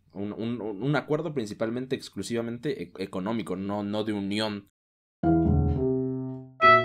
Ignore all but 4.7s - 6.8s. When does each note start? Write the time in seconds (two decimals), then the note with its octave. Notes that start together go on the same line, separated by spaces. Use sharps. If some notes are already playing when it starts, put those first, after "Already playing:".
5.23 E2 E3 F5
5.45 E1 D2
5.76 C3
6.62 A#2 F#4 E5 D#7